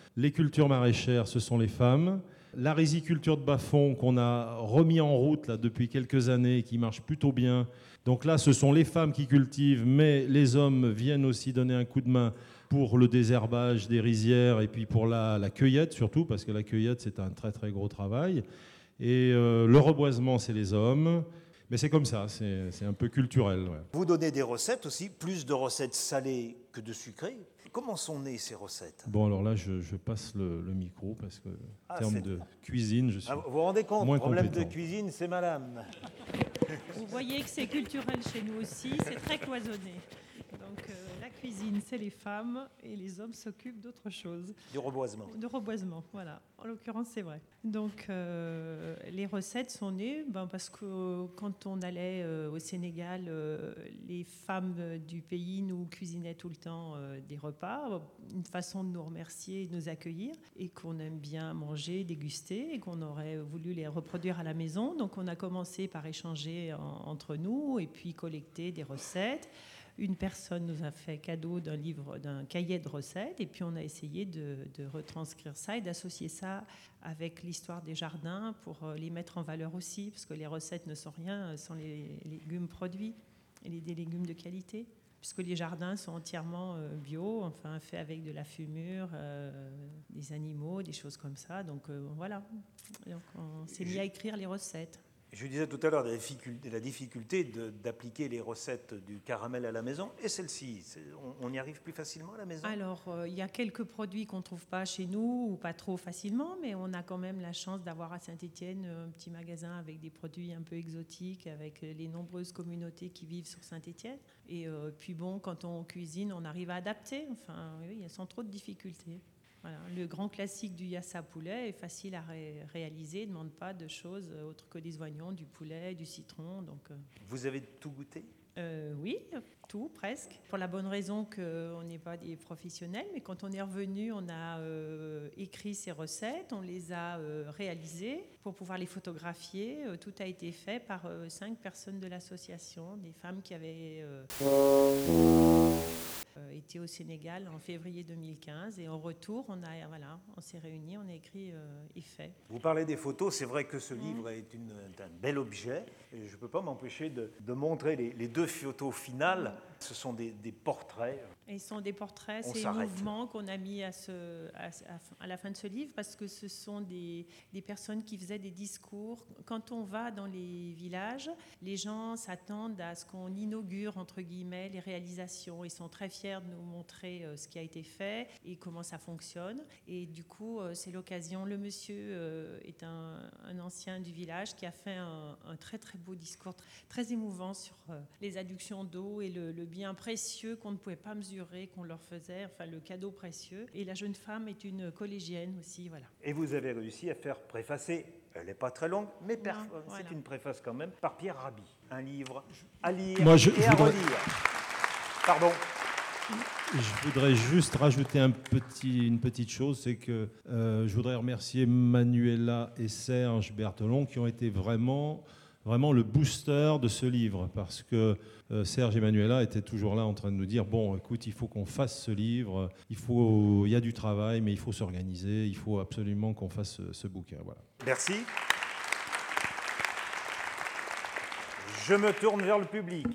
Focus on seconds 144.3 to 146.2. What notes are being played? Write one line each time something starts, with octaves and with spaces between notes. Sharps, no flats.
C#3
E2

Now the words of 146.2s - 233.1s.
été au Sénégal en février 2015. Et en retour, on a voilà, on s'est réunis, on a écrit et fait. Vous parlez des photos, c'est vrai que ce livre est, un bel objet. je ne peux pas m'empêcher de, montrer les, les, deux photos finales. Ce sont des des portraits. Et ce sont des portraits, c'est s'arrête. mouvements qu'on a mis à, ce, à, à la fin de ce livre parce que ce sont des, des personnes qui faisaient des discours. Quand on va dans les villages, les gens s'attendent à ce qu'on inaugure, entre guillemets, les réalisations. Ils sont très fiers de nous montrer euh, ce qui a été fait et comment ça fonctionne. Et du coup, euh, c'est l'occasion. Le monsieur euh, est un, un ancien du village qui a fait un, un très très beau discours, tr- très émouvant sur les adductions d'eau et le, le bien précieux qu'on ne pouvait pas mesurer, qu'on leur faisait, enfin le cadeau précieux. Et la jeune femme est une collégienne aussi, voilà. Et vous avez réussi à faire préfacer, elle n'est pas très longue, mais Non, c'est une préface quand même, par Pierre Rabhi. Un livre à lire Moi, je- et je à voudrais- relire. Pardon. Je voudrais juste rajouter un petit, une petite chose, c'est que euh, je voudrais remercier Manuela et Serge Berthelon qui ont été vraiment, vraiment le booster de ce livre, parce que euh, Serge et Manuela étaient toujours là en train de nous dire bon, écoute, il faut qu'on fasse ce livre, il faut, il y a du travail, mais il faut s'organiser, il faut absolument qu'on fasse ce, ce bouquin, voilà. Merci. Je me tourne vers le public.